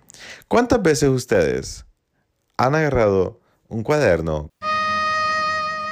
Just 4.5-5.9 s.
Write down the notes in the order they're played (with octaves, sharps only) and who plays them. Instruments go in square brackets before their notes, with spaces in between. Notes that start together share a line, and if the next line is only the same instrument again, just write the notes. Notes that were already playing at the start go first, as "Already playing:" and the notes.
[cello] D#5